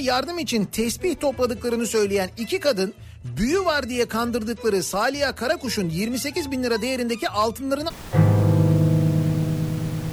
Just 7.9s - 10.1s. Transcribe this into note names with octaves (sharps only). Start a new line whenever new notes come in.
G#2 B2 D#3 E3 G3 A#3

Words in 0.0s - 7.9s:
yardım için tesbih topladıklarını söyleyen iki kadın büyü var diye kandırdıkları Saliha Karakuş'un 28 bin lira değerindeki altınlarını